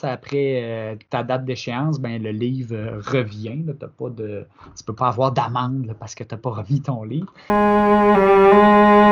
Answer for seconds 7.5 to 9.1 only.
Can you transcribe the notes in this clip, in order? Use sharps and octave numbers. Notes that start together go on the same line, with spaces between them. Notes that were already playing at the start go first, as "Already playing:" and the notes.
Already playing: G#3
G3
G#3